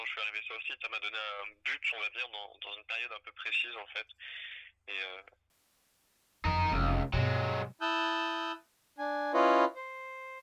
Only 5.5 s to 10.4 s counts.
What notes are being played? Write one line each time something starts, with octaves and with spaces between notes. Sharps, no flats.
F#1 F2 D#4 A#4
F1 C#2
G2 B2 F#3 G#3
E4 A5 D#6 E6 F#6 G6
D4 G#5
C#4 E4 F4 B4 C#5 D#5
C5